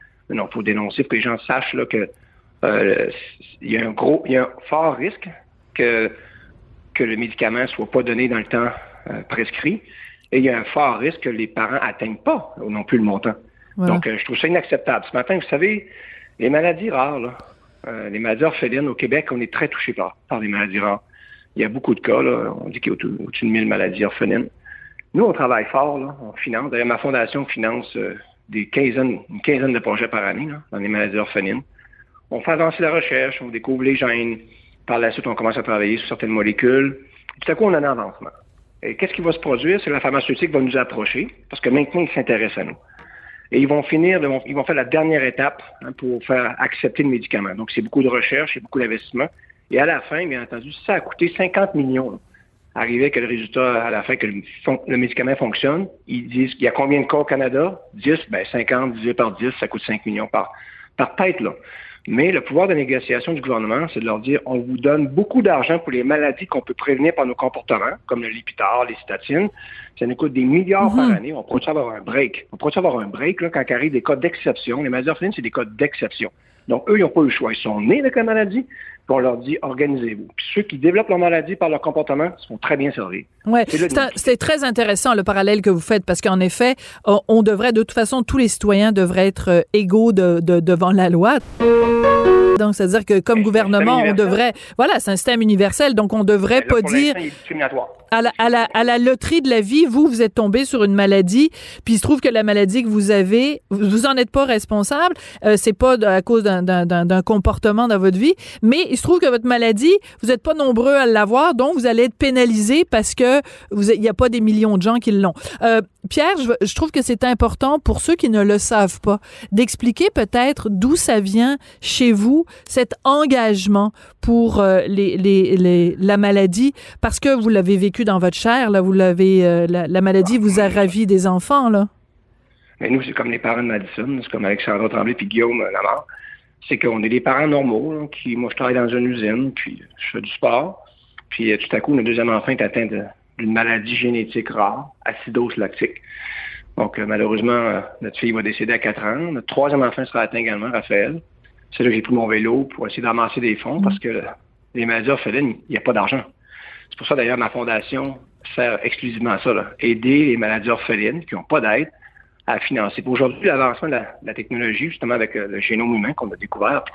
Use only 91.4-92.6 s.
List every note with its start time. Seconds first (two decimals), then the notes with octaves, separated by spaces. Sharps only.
91.60 A#3
91.82 A#3
92.03 C#5
92.25 F#4